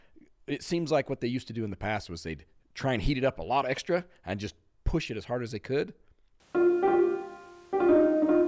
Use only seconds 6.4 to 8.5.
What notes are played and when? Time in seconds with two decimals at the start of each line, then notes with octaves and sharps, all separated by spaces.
6.55 F4
6.83 G4
6.87 F4
7.73 G4
7.80 F4
7.89 D#4
8.22 D#4
8.29 F4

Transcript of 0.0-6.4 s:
it seems like what they used to do in the past was they'd try and heat it up a lot extra and just push it as hard as they could